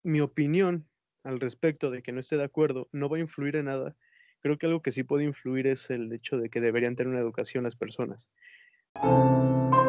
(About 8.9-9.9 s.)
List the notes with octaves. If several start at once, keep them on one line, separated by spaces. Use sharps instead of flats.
G#5
C#2 C3 E3 C4 A4 A5
C4 C5 C6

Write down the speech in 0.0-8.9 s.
mi opinión al respecto de que no esté de acuerdo no va a influir en nada, creo que algo que sí puede influir es el hecho de que deberían tener una educación las personas.